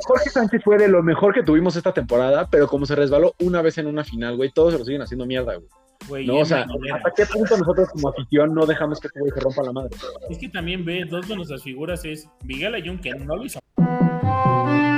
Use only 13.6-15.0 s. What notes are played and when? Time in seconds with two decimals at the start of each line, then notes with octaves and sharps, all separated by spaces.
13.78 E3 B3
14.00 E3
14.23 G2 C4
14.45 B2
14.67 D4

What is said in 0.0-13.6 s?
Jorge Sánchez. fue de lo mejor que tuvimos esta temporada, pero como se resbaló una vez en una final, güey, todos se lo siguen haciendo mierda, güey. no, o sea, ¿hasta qué punto nosotros como afición no dejamos que este güey se rompa la madre? Es que también ve, dos de nuestras figuras es Miguel Ayun, que no lo hizo